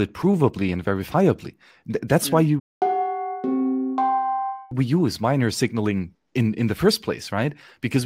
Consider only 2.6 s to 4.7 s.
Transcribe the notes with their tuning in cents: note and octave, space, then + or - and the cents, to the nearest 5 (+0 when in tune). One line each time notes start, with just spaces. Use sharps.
G4 +0 F#5 +0
C4 +0 G4 -20
G5 +0 C6 +0